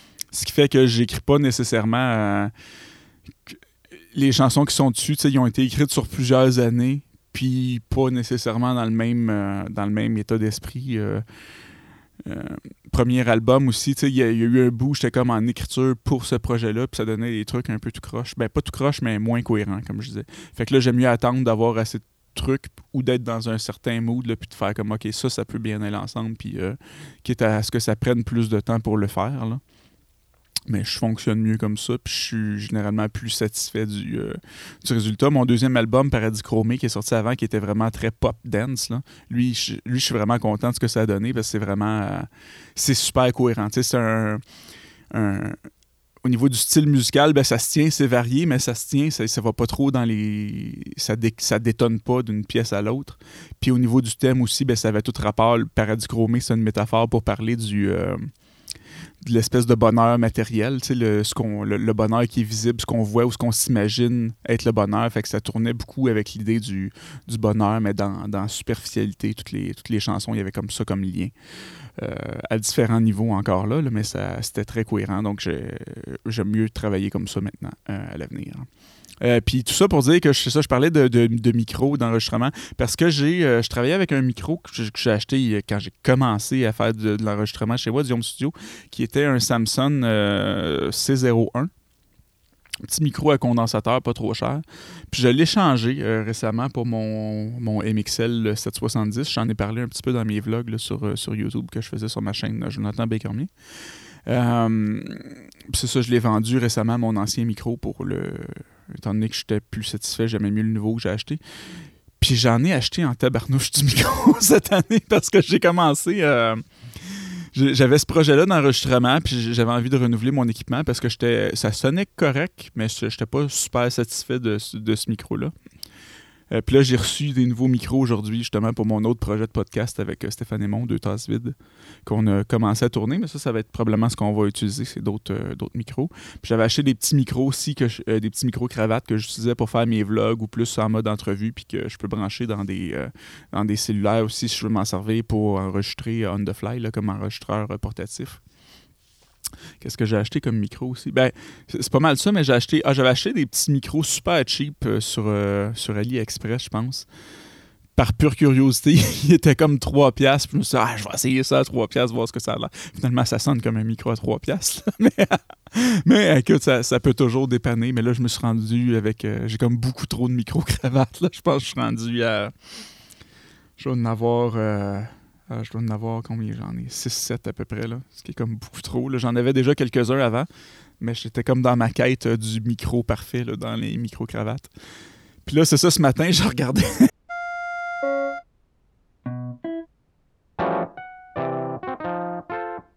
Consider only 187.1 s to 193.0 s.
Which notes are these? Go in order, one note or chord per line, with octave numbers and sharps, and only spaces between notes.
F5
C#4
B2
E4
E3 F3 G3 A3 C#4 F#4
F#5
C3 E3 D5
C4 F#4
F3 D#4
F4 A4 C5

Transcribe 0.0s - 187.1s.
Ce qui fait que j'écris pas nécessairement les chansons qui sont dessus, ils ont été écrites sur plusieurs années, puis pas nécessairement dans le même, dans le même état d'esprit. Premier album aussi, il y, a eu un bout, j'étais comme en écriture pour ce projet-là, puis ça donnait des trucs un peu tout croche. Ben, pas tout croche, mais moins cohérent, comme je disais. Fait que là, j'aime mieux attendre d'avoir assez de trucs ou d'être dans un certain mood, puis de faire comme, OK, ça, ça peut bien aller ensemble, puis quitte à ce que ça prenne plus de temps pour le faire. Mais je fonctionne mieux comme ça, puis je suis généralement plus satisfait du, euh, du résultat. Mon deuxième album, Paradis Chromé, qui est sorti avant, qui était vraiment très pop dance, là, lui, je, lui, je suis vraiment content de ce que ça a donné parce que c'est vraiment. Euh, c'est super cohérent. C'est un, Au niveau du style musical, ben, ça se tient, c'est varié, mais ça se tient, ça, ça va pas trop dans les. Ça, ça détonne pas d'une pièce à l'autre. Puis au niveau du thème aussi, ben, ça avait tout rapport. Paradis Chromé, c'est une métaphore pour parler du. Euh, l'espèce de bonheur matériel, le, ce qu'on, le, bonheur qui est visible, ce qu'on voit ou ce qu'on s'imagine être le bonheur. Fait que ça tournait beaucoup avec l'idée du, du bonheur, mais dans, dans superficialité. Toutes les, toutes les chansons, il y avait comme ça comme lien. Euh, à différents niveaux encore là, mais ça, c'était très cohérent. Donc j'aime mieux travailler comme ça maintenant euh, à l'avenir. Euh, puis tout ça pour dire que je, ça, je parlais de, de, micro, d'enregistrement, parce que j'ai, euh, je travaillais avec un micro que j'ai acheté quand j'ai commencé à faire de, l'enregistrement chez moi, du Home Studio, qui était un Samsung euh, C01 petit micro à condensateur, pas trop cher. Puis je l'ai changé récemment pour mon, mon MXL 770. J'en ai parlé un petit peu dans mes vlogs sur, sur YouTube que je faisais sur ma chaîne Jonathan Bakermier. c'est ça, je l'ai vendu récemment, mon ancien micro, pour le, étant donné que j'étais plus satisfait, j'aimais mieux le nouveau que j'ai acheté. Puis j'en ai acheté en tabarnouche du micro cette année parce que j'ai commencé. Euh, j'avais ce projet-là d'enregistrement, puis j'avais envie de renouveler mon équipement parce que ça sonnait correct, mais je n'étais pas super satisfait de ce micro-là. Euh, puis là, j'ai reçu des nouveaux micros aujourd'hui, justement, pour mon autre projet de podcast avec euh, Stéphane Aymon, Deux Tasses Vides, qu'on a commencé à tourner. Mais ça, ça va être probablement ce qu'on va utiliser, c'est d'autres euh, micros. Puis j'avais acheté des petits micros aussi, des petits micros cravates que j'utilisais pour faire mes vlogs ou plus en mode entrevue, puis que je peux brancher dans des, dans des cellulaires aussi si je veux m'en servir pour enregistrer on the fly, comme enregistreur portatif. Qu'est-ce que j'ai acheté comme micro aussi? Ben, c'est pas mal ça, mais j'ai acheté. Ah, j'avais acheté des petits micros super cheap euh, sur, euh, sur AliExpress, je pense. Par pure curiosité, il était comme 3 piastres. Puis je me suis dit, ah, je vais essayer ça à 3 piastres, voir ce que ça a l'air. Finalement, ça sonne comme un micro à 3 piastres. mais, mais écoute, ça, peut toujours dépanner. Mais là, je me suis rendu avec. Euh, j'ai comme beaucoup trop de micro-cravates. Je pense que je suis rendu à. Je vais en avoir. Je dois en avoir combien? J'en ai 6-7 à peu près, là, ce qui est comme beaucoup trop. J'en avais déjà quelques-uns avant, mais j'étais comme dans ma quête euh, du micro parfait, dans les micro-cravates. Puis là, c'est ça, ce matin, je regardais